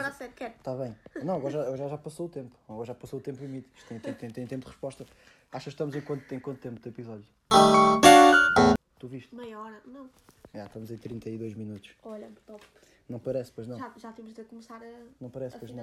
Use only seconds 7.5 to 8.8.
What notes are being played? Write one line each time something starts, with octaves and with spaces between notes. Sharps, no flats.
D#3 G3 A3
C#6
D4 F#4 C#5 D5 F5 A5
F6 F#6
E2 A2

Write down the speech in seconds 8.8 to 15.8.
Tu viste? Meia hora. Não. Já, estamos em 32 minutos. Olha, top. Não parece, pois não? Já, já temos de começar a, Não parece, a pois não.